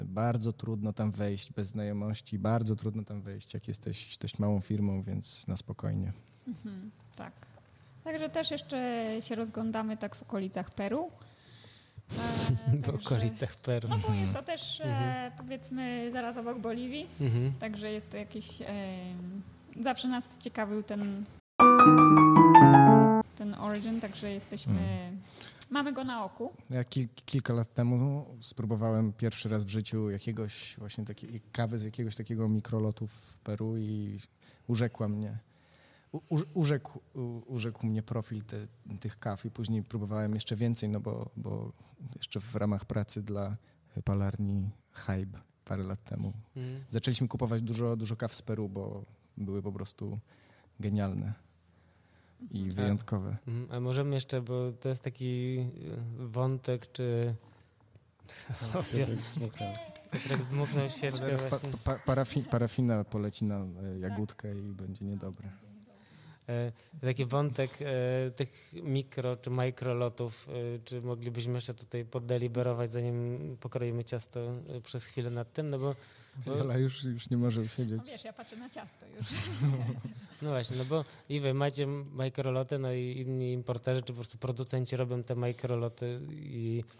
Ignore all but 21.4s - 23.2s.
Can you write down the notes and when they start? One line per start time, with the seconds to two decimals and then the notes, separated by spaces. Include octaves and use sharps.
21.60 B3 D6
21.79 D#6
21.86 D#3
21.98 D6
22.10 D#3
22.17 C#6
22.36 E3 B5
22.54 A5
22.61 C#3
22.73 G#5
22.87 A3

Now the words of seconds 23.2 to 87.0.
ten origin, także jesteśmy... Mamy go na oku. Ja kil, kilka lat temu spróbowałem pierwszy raz w życiu jakiegoś właśnie takiej kawy z jakiegoś takiego mikrolotu w Peru i urzekła mnie. U, u, urzekł, u, urzekł mnie profil te, tych kaw i później próbowałem jeszcze więcej, no bo, bo jeszcze w ramach pracy dla palarni Hybe parę lat temu Mhm. zaczęliśmy kupować dużo, dużo kaw z Peru, bo były po prostu genialne i wyjątkowe. Mhm. A możemy jeszcze, bo to jest taki e, wątek, czy... Piotrek smutny. Piotrek zdmuchnął świeczkę pa, pa, parafi, parafina poleci na e, jagódkę i będzie niedobre. E, Taki wątek e, tych mikro czy mikrolotów, e, czy moglibyśmy jeszcze tutaj poddeliberować, zanim pokroimy ciasto przez chwilę nad tym, no bo, bo Jola już, już nie może No usiedzieć. wiesz, ja patrzę na ciasto już. no właśnie, no bo i wy macie mikroloty, no i inni importerzy, czy po prostu producenci robią te mikroloty i